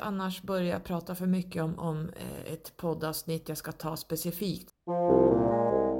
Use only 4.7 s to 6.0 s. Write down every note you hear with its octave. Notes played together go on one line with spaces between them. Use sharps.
F3
C2
A#2
G#3
C2